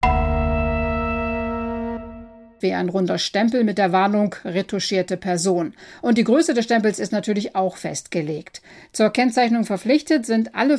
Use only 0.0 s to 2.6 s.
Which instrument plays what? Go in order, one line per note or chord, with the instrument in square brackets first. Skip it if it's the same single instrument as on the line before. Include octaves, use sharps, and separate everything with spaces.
[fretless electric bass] F1 D2 [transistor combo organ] A#3 [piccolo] E5 [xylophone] F#5 B5